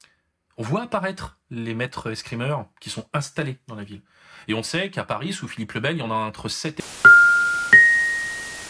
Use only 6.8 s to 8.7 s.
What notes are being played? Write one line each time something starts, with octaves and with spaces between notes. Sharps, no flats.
F6
A#6